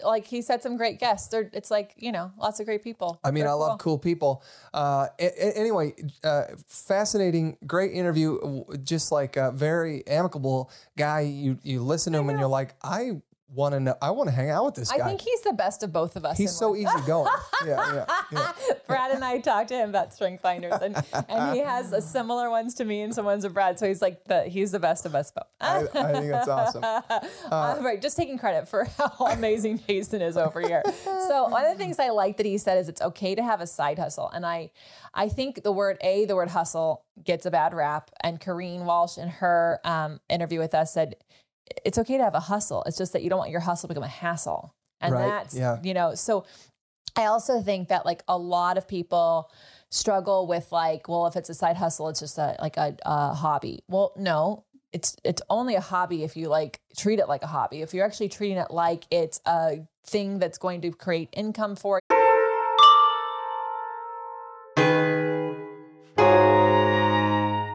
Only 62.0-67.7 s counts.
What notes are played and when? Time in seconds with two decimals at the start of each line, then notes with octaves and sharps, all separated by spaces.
62.10 A4 A#4 C5
62.79 D6 F#7
64.77 D#3 G#4 B4
66.18 G#2 F4 F#4 G#4 C#5 A#5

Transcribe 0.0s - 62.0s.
Like he said, some great guests. They're, it's like you know, lots of great people. I mean, They're I love cool people. Uh, a- a- anyway, uh, fascinating, great interview. Just like a very amicable guy. You you listen to him and you're like, I want to know. I want to hang out with this guy. I think he's the best of both of us. He's so easygoing. yeah, yeah, yeah. Brad and I talked to him about strength finders, and, and he has a similar ones to me and some ones of Brad. So he's like the he's the best of us both. I, I think that's awesome. Uh, right, just taking credit for how amazing Jason is over here. So one of the things I like that he said is it's okay to have a side hustle, and I, I think the word a the word hustle gets a bad rap. And Kareen Walsh in her um, interview with us said it's okay to have a hustle. It's just that you don't want your hustle to become a hassle, and Right, that's yeah. you know. So I also think that like a lot of people struggle with like, well, if it's a side hustle, it's just a like a, a hobby. Well, no, it's it's only a hobby if you like treat it like a hobby. If you're actually treating it like it's a thing that's going to create income for